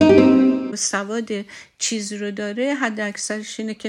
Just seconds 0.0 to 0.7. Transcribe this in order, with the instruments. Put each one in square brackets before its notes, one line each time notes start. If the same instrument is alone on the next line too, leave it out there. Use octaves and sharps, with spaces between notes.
[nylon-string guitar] D#4
G4
C4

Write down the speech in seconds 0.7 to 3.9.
و سواد چیزی رو داره حد اکثرش اینه که